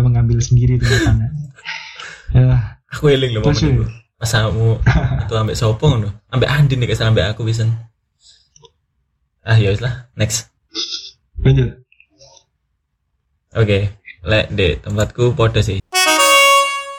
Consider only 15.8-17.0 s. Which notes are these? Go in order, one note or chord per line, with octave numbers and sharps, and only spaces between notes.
F#4
D#4
C#5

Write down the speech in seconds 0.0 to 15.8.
mengambil sendiri itu makanan. Ya. Aku eling Terus, momen itu. Pas kamu itu ambek sopo ngono. Ambek Andin nek kesal ambek aku pisan. Ah ya lah, next. lanjut Oke, lek di tempatku podo sih.